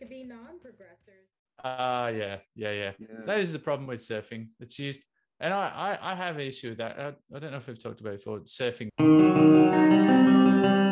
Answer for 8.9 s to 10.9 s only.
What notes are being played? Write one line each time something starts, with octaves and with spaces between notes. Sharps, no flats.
D#3
F#3
D#3
F#3
D#4
G3
C4
G3
G3
G3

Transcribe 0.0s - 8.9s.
be non progressors. Ah, yeah, yeah, yeah. Yeah. That is the problem with surfing. It's used, and I, I, I have an issue with that. I, I don't know if we've talked about it before. Surfing